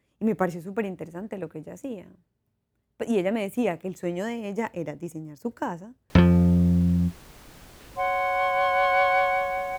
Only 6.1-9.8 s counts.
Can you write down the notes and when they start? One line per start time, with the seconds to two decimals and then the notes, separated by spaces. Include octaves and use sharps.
6.15 F2 F3
7.96 C#5 F#5 C6